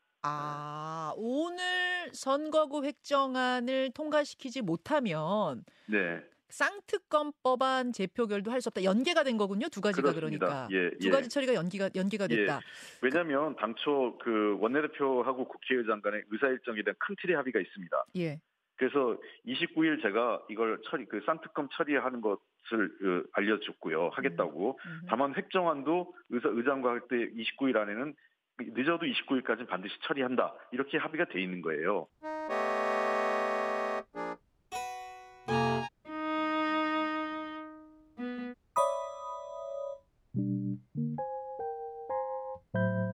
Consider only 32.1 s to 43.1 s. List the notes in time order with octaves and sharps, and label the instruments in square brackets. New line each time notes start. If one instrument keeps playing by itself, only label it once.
[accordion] D#4
A3 B3 G4 C#5 D#5
F3 A#3 D4 G#4
[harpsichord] F#4 B4
[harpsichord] F2 [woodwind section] C3 A#3 [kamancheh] G#5 A#5
[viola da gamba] D#4
B3
[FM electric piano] C#5 D5 E5 B5 D#6
[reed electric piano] B2 G3 D4
D3 A#3
C5 G#5
A#4 G5
C5 G#5 A#5 C6
A2 F#3 C5 E5 B5 G6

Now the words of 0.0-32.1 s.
아, 오늘 선거구 획정안을 통과시키지 못하면 네. 쌍특검법안 재표결도 할 수 없다. 연계가 된 거군요. 두 가지가 그렇습니다. 그러니까 예, 두 예. 가지 처리가 연기가 연기가 예. 됐다. 예. 왜냐하면 당초 그 원내대표하고 국회의장 간의 의사 일정에 대한 큰 틀의 합의가 있습니다. 예. 그래서 29일 제가 이걸 처리 그 쌍특검 처리하는 것을 그 알려줬고요. 하겠다고. 음. 음. 다만 획정안도 의사 의장과 할때 29일 안에는 늦어도 29일까지는 반드시 처리한다 이렇게 합의가 돼 있는 거예요.